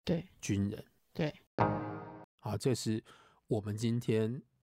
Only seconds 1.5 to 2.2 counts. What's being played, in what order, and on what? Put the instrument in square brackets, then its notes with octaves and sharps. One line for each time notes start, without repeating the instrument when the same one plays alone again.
[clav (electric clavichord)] A#1 G#2 D#3